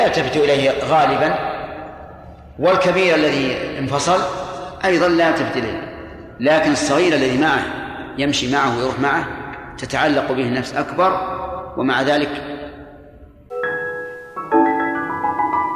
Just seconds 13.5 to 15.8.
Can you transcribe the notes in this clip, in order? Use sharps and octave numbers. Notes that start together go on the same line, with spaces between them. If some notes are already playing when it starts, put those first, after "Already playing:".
Already playing: G#4 B4 F#5 E6
E6 G#6
C#6 E6
C#4 E4 A4 D5 A5 E6 G#6
G#6 B6
E6 G#6
D6 F#6
B5 D6
G#5 B5
G#5 B5
B5 D6